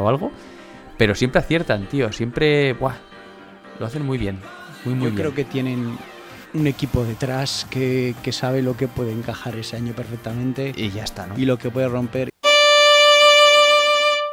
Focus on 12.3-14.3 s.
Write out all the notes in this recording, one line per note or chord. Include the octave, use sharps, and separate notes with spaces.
D5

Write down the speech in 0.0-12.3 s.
o algo. Pero siempre aciertan, tío. Siempre, buah, lo hacen muy bien. Muy, muy Yo bien. creo que tienen un equipo detrás que, que sabe lo que puede encajar ese año perfectamente Y ya está, ¿no? y lo que puede romper